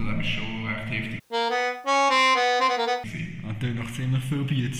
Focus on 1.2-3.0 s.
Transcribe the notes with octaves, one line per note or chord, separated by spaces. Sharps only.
A#3
B3
C#4
C4
B3
C4
B3
A#3
B3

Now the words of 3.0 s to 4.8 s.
Gewesen. Natürlich noch ziemlich viel Bieten.